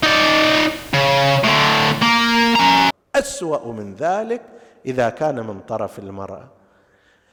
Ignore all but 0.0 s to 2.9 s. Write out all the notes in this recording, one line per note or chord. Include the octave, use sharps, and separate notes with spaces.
D#4 D5
C#3
A2 D3
A#3
C#4 A#5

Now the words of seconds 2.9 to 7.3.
أسوأ من ذلك إذا كان من طرف المرأة.